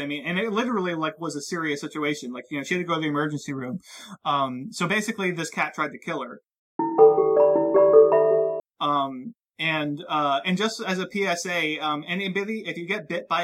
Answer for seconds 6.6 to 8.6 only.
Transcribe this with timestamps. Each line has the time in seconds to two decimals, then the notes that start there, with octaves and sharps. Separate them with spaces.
6.79 E4
6.98 A4 D5 G5 B5
7.18 G4
7.37 D5 B5
7.55 E4
7.74 G4 D5 B5
7.93 A4
8.12 E5 B5
8.31 G4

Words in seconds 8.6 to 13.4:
Um and uh and just as a psa um anybody if you get bit by